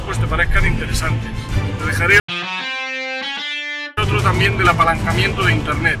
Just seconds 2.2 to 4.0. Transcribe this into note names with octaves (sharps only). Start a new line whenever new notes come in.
F3
F#3
C4
C#4
D4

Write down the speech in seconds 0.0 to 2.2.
pues te parezcan interesantes. Te dejaré